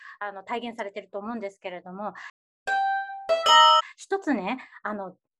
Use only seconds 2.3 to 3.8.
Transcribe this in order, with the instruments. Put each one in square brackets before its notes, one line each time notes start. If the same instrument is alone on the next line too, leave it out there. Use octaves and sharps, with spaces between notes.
[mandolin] G5
E5
[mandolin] D#5 A#5 [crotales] E6 F#7 G7